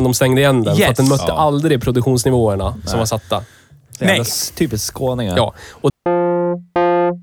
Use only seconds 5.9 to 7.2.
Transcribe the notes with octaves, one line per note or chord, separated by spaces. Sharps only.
F3
F3